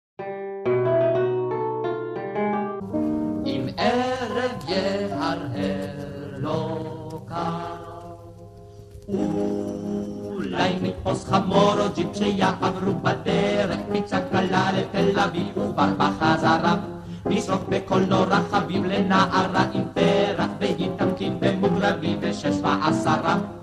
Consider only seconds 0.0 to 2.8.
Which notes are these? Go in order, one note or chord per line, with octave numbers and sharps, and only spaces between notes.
G3
B2
E4
D#4
F#4
A4
F4
G3
G#3
G4